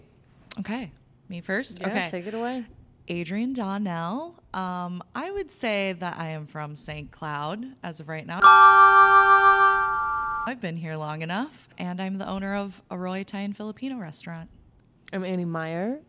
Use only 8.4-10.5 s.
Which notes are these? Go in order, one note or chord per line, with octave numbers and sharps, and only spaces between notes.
G4 A5 D6 F6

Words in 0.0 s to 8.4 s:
Okay, me first. Yeah, okay, take it away. Adrian Donnell. Um, I would say that I am from St. Cloud as of right now.